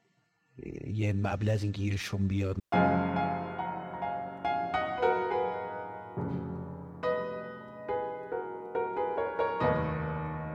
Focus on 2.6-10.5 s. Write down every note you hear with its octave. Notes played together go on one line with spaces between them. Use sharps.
F#1 F#2 C#3 F3 G#3 F5 G#5
F5 G#5
F#5 A#5
A#5
F5 G#5
F5 G#5
D#5 F#5
B4
F#4 A#4
G#4 B4
F1 F2 C#3 F#3
B4 D#5
G#4 B4
F#4 A#4
F#4 A#4
G#4 B4
A#4 C#5
A#4 C#5
F1 D#2 D#3 A#3 B4 D#5